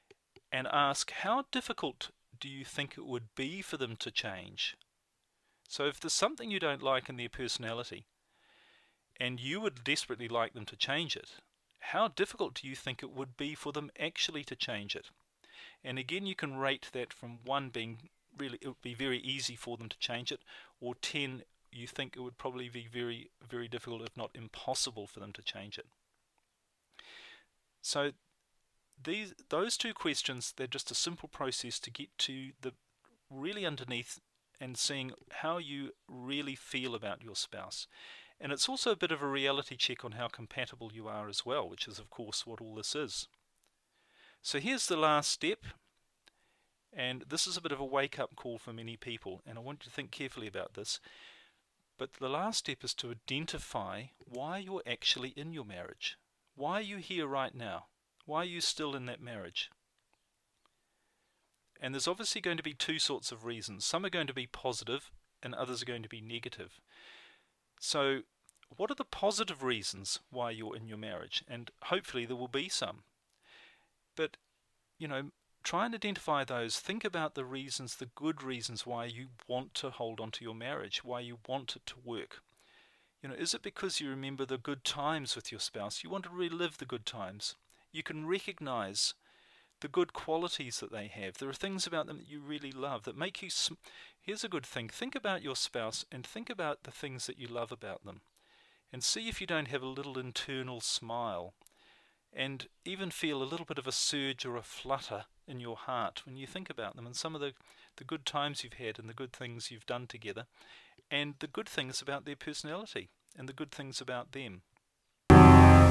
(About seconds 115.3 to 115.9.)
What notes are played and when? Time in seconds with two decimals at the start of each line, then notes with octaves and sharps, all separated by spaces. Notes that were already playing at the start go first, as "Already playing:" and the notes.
Already playing: F2 C3 D#3 F#3